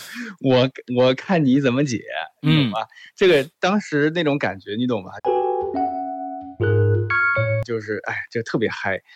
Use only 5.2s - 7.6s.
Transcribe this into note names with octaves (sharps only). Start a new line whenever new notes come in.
F#4 G4 A4 B4 G5 G#5
C#4 E5 F#5
G#2 F4 G#4 A#4 F#6
C#6 F6 G#6 C#7
A2 C#5 C#7